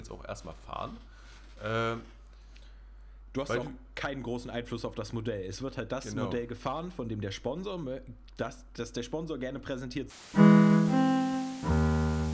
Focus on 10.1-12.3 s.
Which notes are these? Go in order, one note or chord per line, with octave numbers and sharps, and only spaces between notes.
E3 G#3
C4
D#2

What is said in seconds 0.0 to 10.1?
jetzt auch erstmal fahren. Ähm, Du hast Weil auch keinen großen Einfluss auf das Modell. Es wird halt das Genau. Modell gefahren, von dem der Sponsor, das, das der Sponsor gerne präsentiert